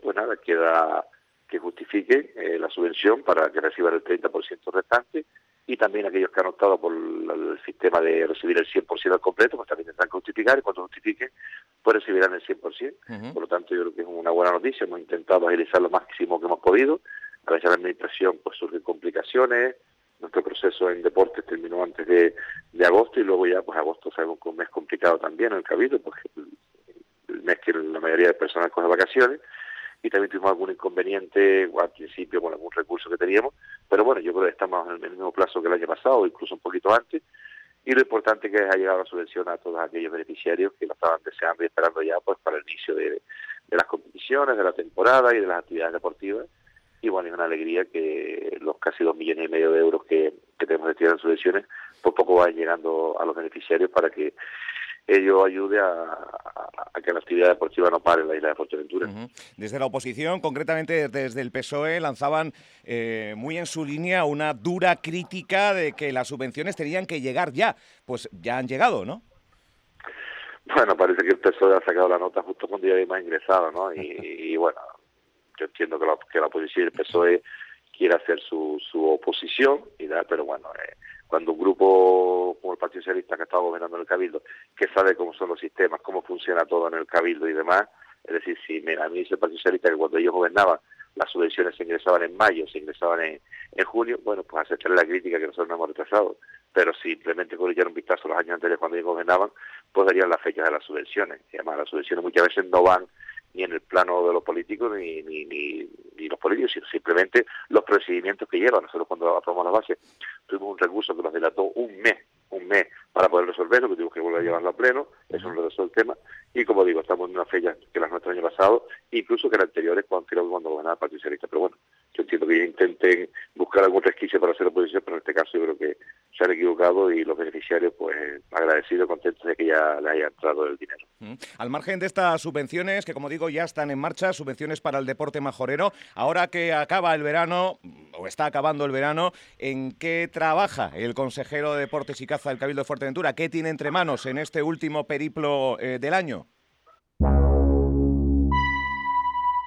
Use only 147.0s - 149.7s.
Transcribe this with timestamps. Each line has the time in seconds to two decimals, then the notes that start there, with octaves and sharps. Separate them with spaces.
147.20 C#2
148.51 B5